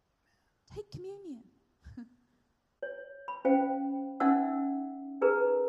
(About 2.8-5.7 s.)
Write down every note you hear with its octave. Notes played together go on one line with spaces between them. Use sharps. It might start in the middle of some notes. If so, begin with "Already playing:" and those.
C#5
B5
C#4 C5 F5 G5
C#4 D#4 E5 F#5 E6
D#4 G#4 A#4 B4 A#5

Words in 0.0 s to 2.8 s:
Take communion and